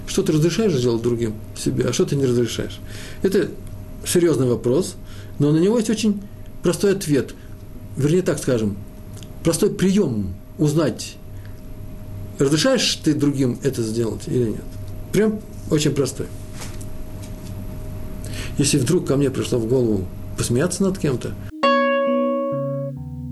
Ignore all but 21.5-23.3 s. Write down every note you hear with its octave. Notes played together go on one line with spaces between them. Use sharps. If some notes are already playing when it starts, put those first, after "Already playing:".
Already playing: D#4
B3 C#5
B3
C#3
D#2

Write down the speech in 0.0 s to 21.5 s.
Что ты разрешаешь делать другим себе, а что ты не разрешаешь? Это серьезный вопрос, но на него есть очень простой ответ. Вернее, так скажем, простой прием узнать, разрешаешь ты другим это сделать или нет. Прям очень простой. Если вдруг ко мне пришло в голову посмеяться над кем-то,